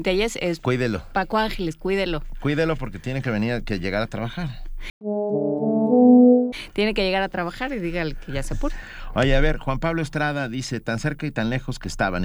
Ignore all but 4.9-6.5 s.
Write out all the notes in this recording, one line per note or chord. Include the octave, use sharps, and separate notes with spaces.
G#3
D3
A3
B3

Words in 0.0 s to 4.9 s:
Telles, es Cuídelo. Paco Ángeles, cuídelo. Cuídelo porque tiene que venir, que llegar a trabajar.